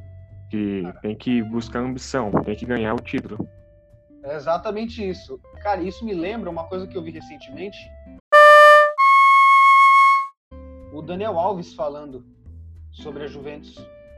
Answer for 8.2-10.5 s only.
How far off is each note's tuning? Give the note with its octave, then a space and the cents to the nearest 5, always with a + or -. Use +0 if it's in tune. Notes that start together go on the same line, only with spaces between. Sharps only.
D5 +25
C#6 -25